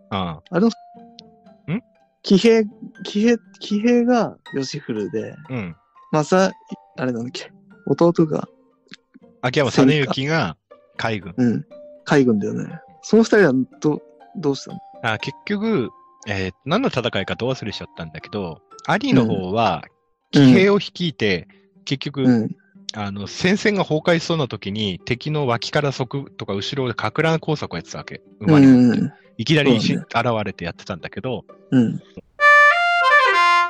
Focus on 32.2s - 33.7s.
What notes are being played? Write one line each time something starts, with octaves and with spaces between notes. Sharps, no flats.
D5
F5
C5
D5
C5
G4
F4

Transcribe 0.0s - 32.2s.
ああれの、ん？騎兵、騎兵、騎兵が吉古で、あうん。正、あれなんだっけ？弟が、秋山実幸が海軍。うん、海軍だよね。その二人はど、どうしたの？あ結局、えー何の戦いかと忘れしちゃったんだけど、兄の方は、騎兵を率いて、結局、うん。あの、戦線が崩壊しそうな時に、敵の脇から側とか後ろで格乱工作をやってたわけ。馬うに乗ってん。いきなりしそう現れてやってたんだけど、うん。